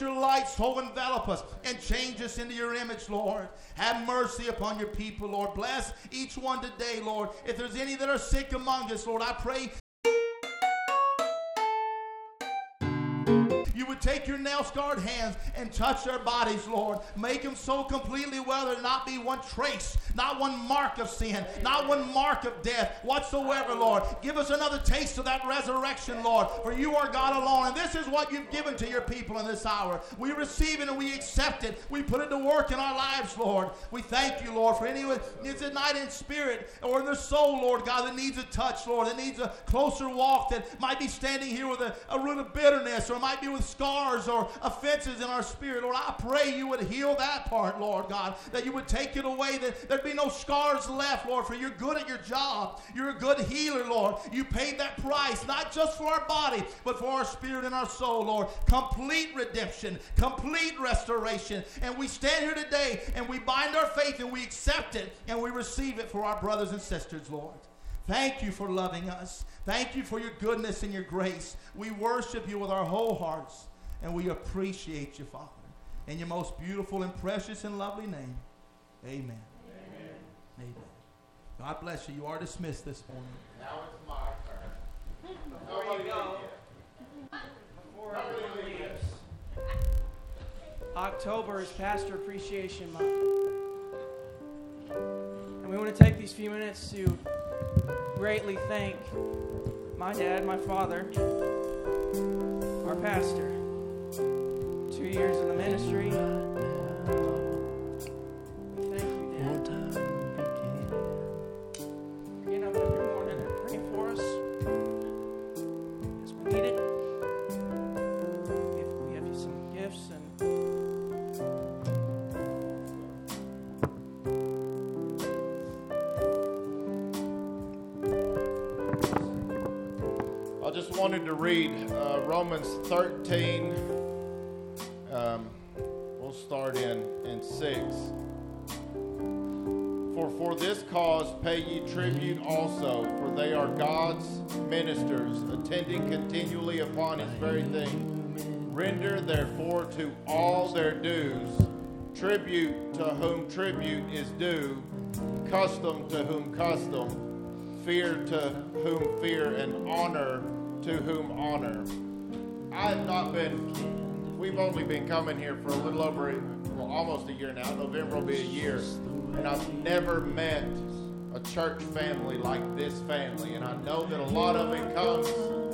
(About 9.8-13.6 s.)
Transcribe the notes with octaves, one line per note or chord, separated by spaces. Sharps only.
A#4
F5
F#5
C#5
E5
A4
G5
B2 D3
C#3 G#3 A#3
F4 C5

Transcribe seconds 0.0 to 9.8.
your light so envelop us and change us into your image, Lord. Have mercy upon your people, Lord. Bless each one today, Lord. If there's any that are sick among us, Lord, I pray